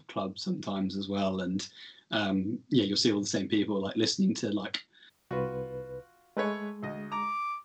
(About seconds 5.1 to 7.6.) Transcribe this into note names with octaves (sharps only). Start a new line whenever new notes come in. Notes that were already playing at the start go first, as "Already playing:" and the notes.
C2 F4 F#4 B4
G#3 A3 B4 C#5
D2 D#5
A#5 D6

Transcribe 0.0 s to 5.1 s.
of club sometimes as well, and um, yeah, you'll see all the same people like listening to like